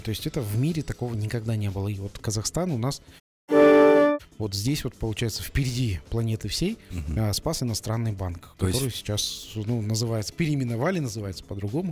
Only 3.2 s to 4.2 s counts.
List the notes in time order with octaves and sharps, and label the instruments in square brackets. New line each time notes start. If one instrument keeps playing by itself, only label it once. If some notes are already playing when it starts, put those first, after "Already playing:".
[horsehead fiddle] D4 D5 [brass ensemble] G4 A4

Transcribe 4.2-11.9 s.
вот здесь вот получается впереди планеты всей угу. а, спас иностранный банк, То который есть... сейчас ну, называется, переименовали, называется по-другому.